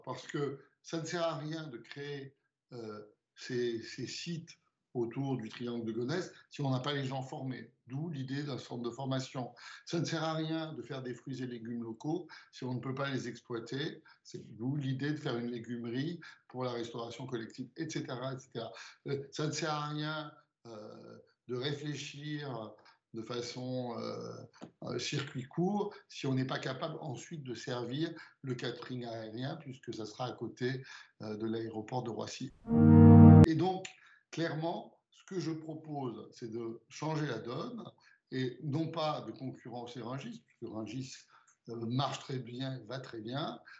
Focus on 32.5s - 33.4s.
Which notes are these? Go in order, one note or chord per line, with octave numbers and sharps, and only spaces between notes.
G2 D#3 A#3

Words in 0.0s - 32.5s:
Parce que ça ne sert à rien de créer euh, ces sites autour du triangle de Gonesse si on n'a pas les gens formés. D'où l'idée d'un centre de formation. Ça ne sert à rien de faire des fruits et légumes locaux si on ne peut pas les exploiter. C'est d'où l'idée de faire une légumerie pour la restauration collective, etc. etc. Euh, ça ne sert à rien euh, de réfléchir de façon euh, circuit court si on n'est pas capable ensuite de servir le catering aérien puisque ça sera à côté de l'aéroport de Roissy.